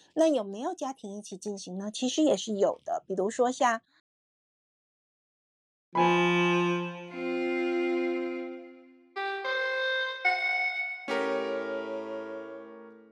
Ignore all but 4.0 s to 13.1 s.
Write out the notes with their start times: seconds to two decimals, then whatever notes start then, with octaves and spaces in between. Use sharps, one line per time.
5.95 F3 G#5 B5
7.10 C4 F4
9.17 G4
9.45 C5
10.25 F#5
11.08 A2 C#4 G4 A#4